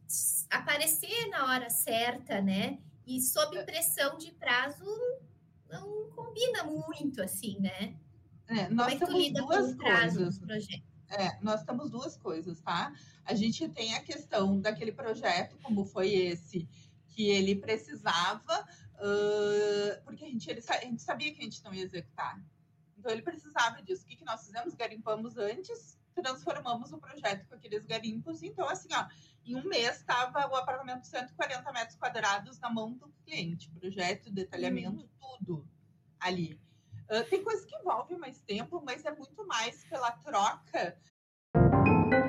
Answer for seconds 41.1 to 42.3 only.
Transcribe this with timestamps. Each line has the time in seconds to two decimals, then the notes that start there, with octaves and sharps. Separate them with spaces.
41.55 C2 G#2 C3 D#3 F3 A#3
41.72 F#2 G3 G5 C6
41.86 G#2 E3 A#3 B3 A4 D#7
42.12 C4 C5 G5 F#6 B6